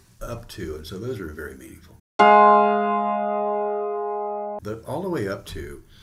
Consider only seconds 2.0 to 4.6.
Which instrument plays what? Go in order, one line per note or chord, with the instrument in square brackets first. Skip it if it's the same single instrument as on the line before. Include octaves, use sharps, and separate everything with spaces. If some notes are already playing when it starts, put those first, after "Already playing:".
[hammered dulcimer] G#3 F5